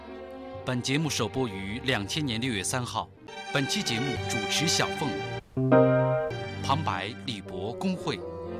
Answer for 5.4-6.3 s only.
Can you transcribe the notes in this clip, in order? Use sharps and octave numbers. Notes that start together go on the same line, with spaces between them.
C3
C4 A#4 D#5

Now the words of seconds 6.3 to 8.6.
旁白李博、龚慧，